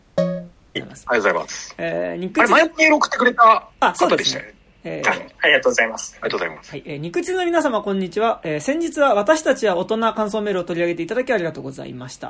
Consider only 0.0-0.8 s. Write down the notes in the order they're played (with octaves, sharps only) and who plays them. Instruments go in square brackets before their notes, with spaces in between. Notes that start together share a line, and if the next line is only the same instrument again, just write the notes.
[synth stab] F3 C#5 D#5